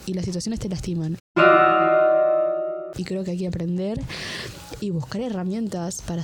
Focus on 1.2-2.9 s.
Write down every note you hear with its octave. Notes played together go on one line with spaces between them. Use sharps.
F4 F#4 D5 D#5 F5 E6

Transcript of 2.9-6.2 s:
Y creo que hay que aprender y buscar herramientas para